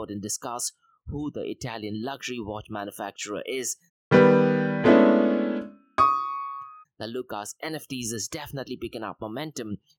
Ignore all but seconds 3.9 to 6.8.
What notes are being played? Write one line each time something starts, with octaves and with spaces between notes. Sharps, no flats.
D#3 G3 B3 B4
G#3 A3 B3 C#4 D4 E4
C#6 D#6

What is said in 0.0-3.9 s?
out and discuss who the Italian luxury watch manufacturer is.